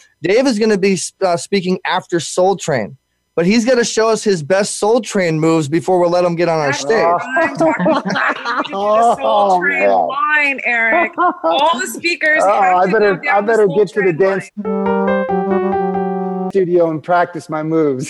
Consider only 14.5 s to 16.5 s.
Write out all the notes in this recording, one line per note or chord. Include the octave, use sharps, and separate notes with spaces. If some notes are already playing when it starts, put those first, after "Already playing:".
G#3
G3 A4
A#4
C5
F#3 G4
G3
F#4
G3
G4
F#3
G4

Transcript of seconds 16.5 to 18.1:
studio and practice my moves.